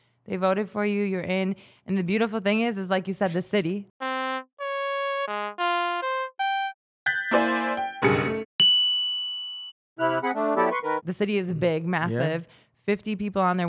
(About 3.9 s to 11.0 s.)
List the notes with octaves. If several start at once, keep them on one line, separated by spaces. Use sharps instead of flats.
C4
C#5
G#3
F4
C5
G5
F#6 G6 A6 B6
A#3 E4 C5 D5 G#5
G5
F#1 B1 G2 G#4 C#7
A3
F#7
C3 E4 F6 F#6
C4 G#4 F#5 B5
A3 D4
F#3 B3 E4 G4 A4 D5
B4 C6 C#6
D#3 A#4 B4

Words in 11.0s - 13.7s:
The city is big, massive. 50 people on there.